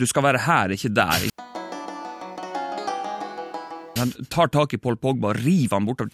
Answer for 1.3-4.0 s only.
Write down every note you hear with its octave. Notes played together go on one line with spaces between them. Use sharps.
B3
F#3 E4
D4
D4
B3
F#3
F#3
F#4
C#4 F4
G#3
G#4
E3 G4
G#3
E3 F#4
E3
E3 E4
E3